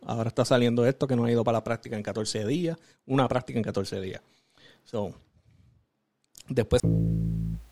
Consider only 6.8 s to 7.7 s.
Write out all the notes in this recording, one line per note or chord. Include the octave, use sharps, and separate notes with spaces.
A1